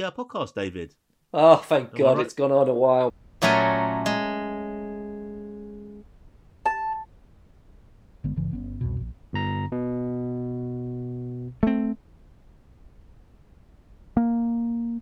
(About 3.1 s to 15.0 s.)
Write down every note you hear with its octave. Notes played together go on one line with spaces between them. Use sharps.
A#2 F#3 A3 C#4 A#4 G#5
G#3
A5
G1 D3 G#3 B3
G#1 G2 C#3 E3
G1 B3 C#4
C2 F2 B2
A#1
G1 A#5
B2
A3 C4
A#3